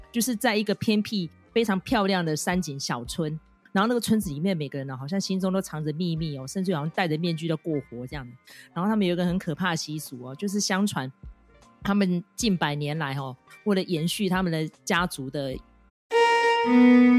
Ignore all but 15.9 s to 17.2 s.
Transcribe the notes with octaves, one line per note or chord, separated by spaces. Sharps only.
A#4
B3